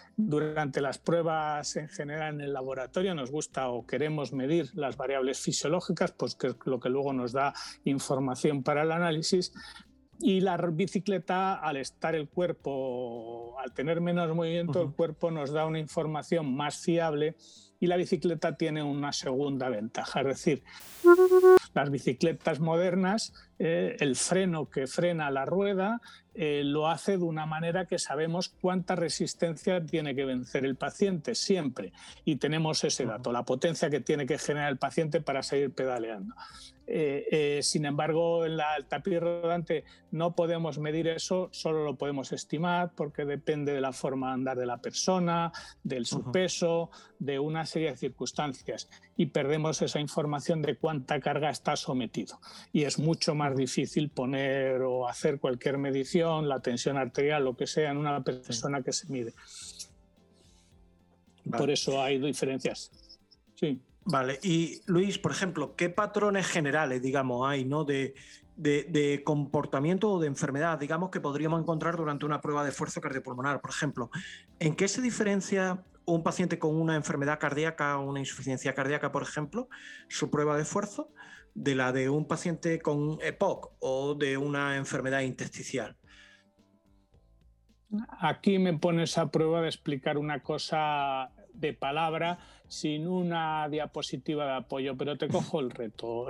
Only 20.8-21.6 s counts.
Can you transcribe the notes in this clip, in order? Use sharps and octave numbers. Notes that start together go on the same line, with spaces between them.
F4
F#4
F#4
F#4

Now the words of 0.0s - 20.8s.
durante las pruebas en general en el laboratorio nos gusta o queremos medir las variables fisiológicas, pues que es lo que luego nos da información para el análisis, y la bicicleta, al estar el cuerpo, al tener menos movimiento, el cuerpo nos da una información más fiable y la bicicleta tiene una segunda ventaja, es decir,